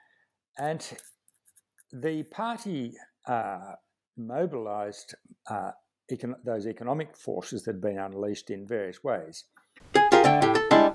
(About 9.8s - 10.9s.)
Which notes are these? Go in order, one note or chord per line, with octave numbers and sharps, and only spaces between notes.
G#4
F4 G4 G#4 A#4
D3 A3 G5
A2 G4
A4
G3 G#3 D4 E4